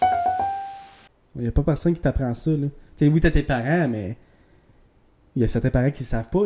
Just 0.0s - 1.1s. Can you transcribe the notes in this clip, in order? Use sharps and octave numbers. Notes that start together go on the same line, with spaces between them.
F#5
F5
F#5
G5